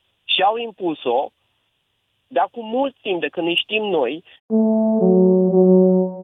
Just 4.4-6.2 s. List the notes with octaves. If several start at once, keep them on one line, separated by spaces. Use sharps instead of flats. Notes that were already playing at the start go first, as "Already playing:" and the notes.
A3
F#3
F#3